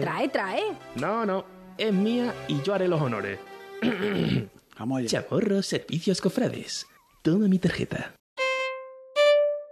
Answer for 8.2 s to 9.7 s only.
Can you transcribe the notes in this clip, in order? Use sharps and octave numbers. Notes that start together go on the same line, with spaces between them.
C5
D5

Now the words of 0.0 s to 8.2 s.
Trae, trae. No, no, es mía y yo haré los honores. Vamos allá. Chamorro Servicios Cofrades. Toma mi tarjeta.